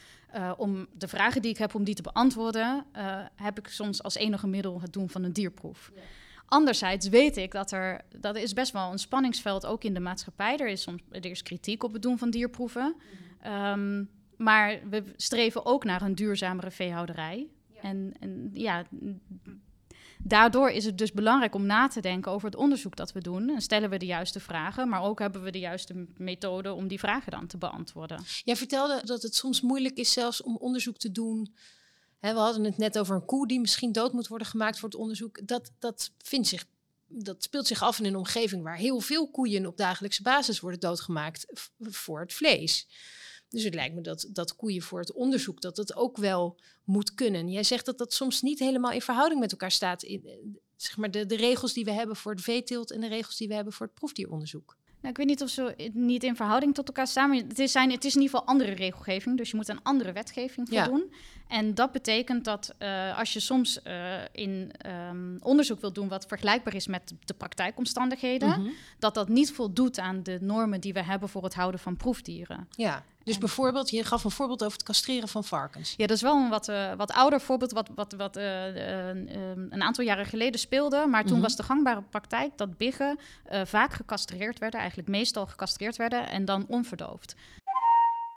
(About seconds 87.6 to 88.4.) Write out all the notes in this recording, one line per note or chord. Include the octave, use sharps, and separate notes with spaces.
G5
C6
A#5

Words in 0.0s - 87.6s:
eh, om de vragen die ik heb om die te beantwoorden, eh, heb ik soms als enige middel het doen van een dierproef. Anderzijds weet ik dat er, dat is best wel een spanningsveld ook in de maatschappij. Er is soms er is kritiek op het doen van dierproeven. Ehm, maar we streven ook naar een duurzamere veehouderij. En, en ja, daardoor is het dus belangrijk om na te denken over het onderzoek dat we doen. En stellen we de juiste vragen, maar ook hebben we de juiste methode om die vragen dan te beantwoorden. Jij vertelde dat het soms moeilijk is zelfs om onderzoek te doen. Hè, we hadden het net over een koe die misschien dood moet worden gemaakt voor het onderzoek. Dat, dat, vindt zich, dat speelt zich af in een omgeving waar heel veel koeien op dagelijkse basis worden doodgemaakt voor het vlees. Dus het lijkt me dat, dat koeien voor het onderzoek, dat dat ook wel moet kunnen. Jij zegt dat dat soms niet helemaal in verhouding met elkaar staat. In, eh, zeg maar de, de regels die we hebben voor het veeteelt en de regels die we hebben voor het proefdieronderzoek. Nou, ik weet niet of ze niet in verhouding tot elkaar staan. Maar het is, zijn, het is in ieder geval andere regelgeving. Dus je moet aan andere wetgeving Ja. voldoen. En dat betekent dat eh, als je soms eh, in ehm, onderzoek wilt doen wat vergelijkbaar is met de praktijkomstandigheden, Mhm. dat dat niet voldoet aan de normen die we hebben voor het houden van proefdieren. Ja, dus bijvoorbeeld, je gaf een voorbeeld over het castreren van varkens. Ja, dat is wel een wat, eh, wat ouder voorbeeld, wat, wat, wat eh, eh, een aantal jaren geleden speelde. Maar toen Mhm. was de gangbare praktijk dat biggen vaak gecastreerd werden, eigenlijk meestal gecastreerd werden en dan onverdoofd.